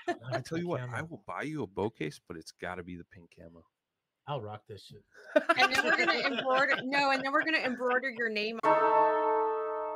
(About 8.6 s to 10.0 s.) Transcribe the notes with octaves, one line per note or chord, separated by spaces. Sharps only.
D#4 A4 E5 C#6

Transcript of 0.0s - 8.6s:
I tell you what, camo. I will buy you a bow case, but it's got to be the pink camo. I'll rock this shit. And then we're going to embroider, no, and then we're going to embroider your name